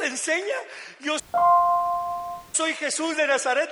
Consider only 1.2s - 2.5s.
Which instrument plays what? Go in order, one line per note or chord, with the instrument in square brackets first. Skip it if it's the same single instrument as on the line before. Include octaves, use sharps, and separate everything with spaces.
[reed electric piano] F5 C6